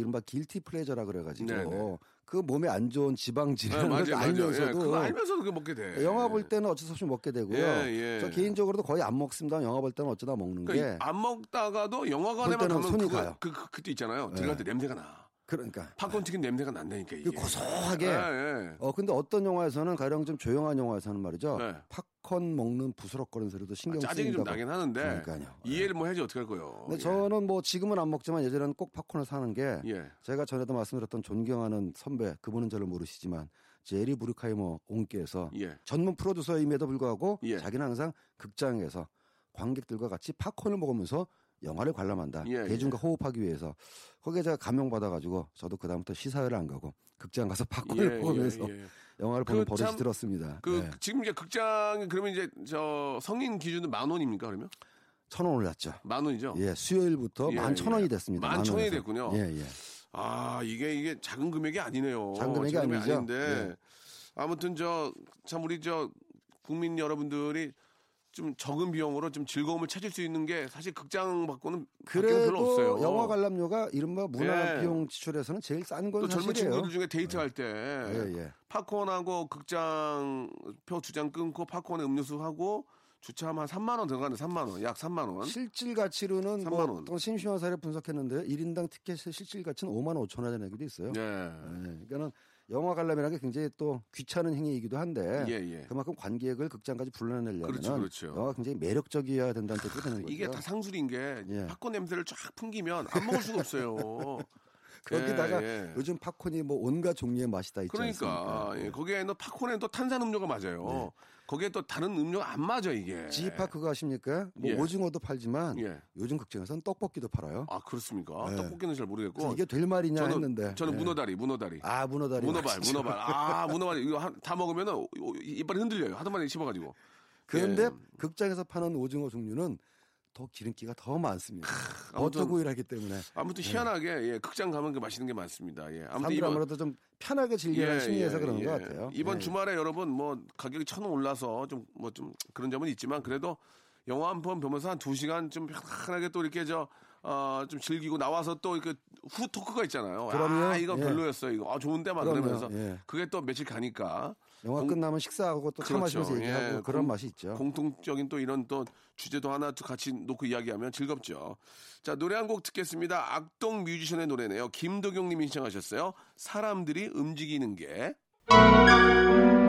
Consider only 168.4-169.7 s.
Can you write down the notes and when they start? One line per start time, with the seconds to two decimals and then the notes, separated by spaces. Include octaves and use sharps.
168.50 B1 A3 A#4 E5 F#5 B5 C#6
168.87 F#4 D6 G#6
169.26 G3 A#3 B3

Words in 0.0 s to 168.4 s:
이른바 길티 플레저라 그래가지고 네네. 그 몸에 안 좋은 네, 지방질이라는 걸 맞아요. 예, 알면서도 알면서도 그거 먹게 돼. 영화 볼 때는 어쩔 수 없이 먹게 되고요. 예, 예. 저 개인적으로도 거의 안 먹습니다. 영화 볼 때는 어쩌다 먹는 그러니까 게안 먹다가도 영화관에만 가면 손이 그거, 가요. 그, 그, 그때 있잖아요. 들어갈 때 냄새가 나. 그러니까 팝콘 튀긴 냄새가 난다니까 이게. 그 고소하게 예, 예. 어 근데 어떤 영화에서는 가령 좀 조용한 영화에서는 말이죠. 네. 팝콘 먹는 부스럭거리는 소리도 신경 아, 짜증이 좀. 나긴 하는데 그러니까요. 이해를 뭐 해야지 어떡할 거예요. 근데 예. 저는 뭐 지금은 안 먹지만 예전에는 꼭 팝콘을 사는 게 예. 제가 전에도 말씀드렸던 존경하는 선배 그분은 저를 모르시지만 제리 부르카이머 옹께서 예. 전문 프로듀서임에도 불구하고 예. 자기는 항상 극장에서 관객들과 같이 팝콘을 먹으면서 영화를 관람한다. 예, 대중과 호흡하기 위해서 거기에 제가 감명받아가지고 저도 그 다음부터 시사회를 안 가고 극장 가서 팝콘을 예, 예, 예. 영화를 보는 그 버릇이 참 들었습니다. 그 네. 지금 이제 극장 그러면 이제 저 성인 기준은 만 원입니까 그러면? 천원 올랐죠. 만 원이죠. 예, 수요일부터 예, 만천 원이 예. 됐습니다. 만 천 원이. 됐군요. 예, 예. 아 이게 이게 작은 금액이 아니네요. 작은 금액이 아니죠. 예. 아닌데 아무튼 저 참 우리 저 국민 여러분들이 좀 적은 비용으로 좀 즐거움을 찾을 수 있는 게 사실 극장 받고는 별로 없어요. 영화 관람료가 이른바 문화 예. 비용 지출에서는 제일 싼건또 젊은 사실이에요. 친구들 중에 데이트할 때 예, 예. 팝콘하고 극장 표 두 장 끊고 팝콘에 음료수 하고 주차하면 한 3만 원 들어가는 3만 원, 약 3만 원. 실질 가치로는 3만 뭐 원. 어떤 심심한 사례 분석했는데요. 1인당 티켓의 실질 가치는 5만 5천 원이라는 얘기도 있어요. 예. 예, 그러니까는 영화 관람이라는 게 굉장히 또 귀찮은 행위이기도 한데 예, 예. 그만큼 관객을 극장까지 불러내려면 그렇죠, 그렇죠. 영화가 굉장히 매력적이어야 된다는 뜻이 되는 거죠. 이게 다 상술인 게 예. 팝콘 냄새를 쫙 풍기면 안 먹을 수가 없어요. 거기다가 예, 예. 요즘 팝콘이 뭐 온갖 종류의 맛이 다 있지 그러니까? 예, 거기에는 팝콘에 또 탄산 음료가 맞아요. 거기에 또 다른 음료가 안 맞아 이게. 지파 그거 아십니까? 뭐 예. 오징어도 팔지만 예. 요즘 극장에서는 떡볶이도 팔아요. 아 그렇습니까? 예. 떡볶이는 잘 모르겠고. 이게 될 말이냐 저는, 했는데 저는 예. 문어다리, 문어다리. 아 문어다리 문어발, 맛있죠. 문어발. 아, 문어발. 이거 한- 다 먹으면은 이빨이 흔들려요. 하도 많이 씹어가지고. 그런데 예. 극장에서 파는 오징어 종류는 더 기름기가 더 많습니다. 아무튼- 버터구이라기 때문에 아무튼 희한하게 예, 극장 가면 그 맛있는 게 많습니다. 예. 아무튼 이번 아무래도 좀 편하게 즐기는 예, 심리에서 예, 그런 예. 것 같아요. 이번 예. 주말에 여러분 뭐 가격이 천 원 올라서 좀뭐 좀 그런 점은 있지만 그래도 영화 한 편 보면서 한 두 시간 좀 편안하게 또 이렇게 저 어, 좀 즐기고 나와서 또 이렇게 후 토크가 있잖아요. 그럼요. 아, 이거 예. 별로였어. 이거 아, 좋은데 막. 그러면서 예. 그게 또 며칠 가니까 영화 공- 끝나면 식사하고 또차 그렇죠. 마시면서 얘기하고 예, 그런 공- 맛이 있죠. 공통적인 또 이런 또 주제도 하나 또 같이 놓고 이야기하면 즐겁죠. 자, 노래 한 곡 듣겠습니다. 악동 뮤지션의 노래네요. 김도경 님이 신청하셨어요. 사람들이 움직이는 게.